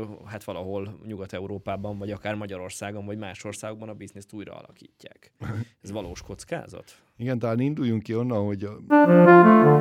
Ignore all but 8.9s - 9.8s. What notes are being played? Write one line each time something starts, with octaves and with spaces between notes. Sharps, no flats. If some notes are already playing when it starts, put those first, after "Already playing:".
D4
F3
F4
A3
D3